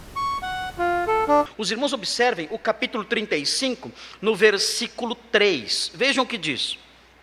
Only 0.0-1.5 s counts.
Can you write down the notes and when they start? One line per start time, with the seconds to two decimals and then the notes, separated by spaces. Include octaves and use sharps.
0.16 C#6
0.43 F#5
0.78 F4
1.07 A4
1.28 D4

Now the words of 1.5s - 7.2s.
Os irmãos observem o capítulo 35, no versículo 3. Vejam o que diz.